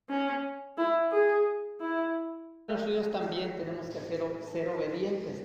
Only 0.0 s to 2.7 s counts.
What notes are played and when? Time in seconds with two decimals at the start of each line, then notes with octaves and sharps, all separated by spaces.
0.10 C#4
0.78 E4
1.11 G#4
1.81 E4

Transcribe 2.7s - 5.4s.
los Dios también tenemos que hacer, ser obedientes,